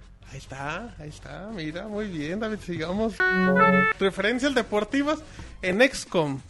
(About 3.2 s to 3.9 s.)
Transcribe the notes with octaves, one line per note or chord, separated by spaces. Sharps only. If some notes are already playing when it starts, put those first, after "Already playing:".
Already playing: F#4
F#3
C#3
B4
A4
F#3
A4